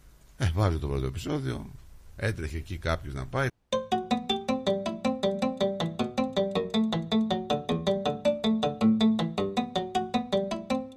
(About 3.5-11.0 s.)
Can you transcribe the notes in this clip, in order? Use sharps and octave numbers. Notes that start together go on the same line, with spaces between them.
C5
F#4
B3
G4
C4
G3
E4
C4
G3
C4
G3
E3
B2
C4
G3
F#2
A3
E3
A3
F#3
D3
E2
G3
D3
D4
A3
D3
A2
A3
E3
G2
B3
F#3
F#4
B3
G3
E4
C4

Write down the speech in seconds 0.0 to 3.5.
Ε, βάζω το πρώτο επεισόδιο. Έτρεχε εκεί κάποιος να πάει.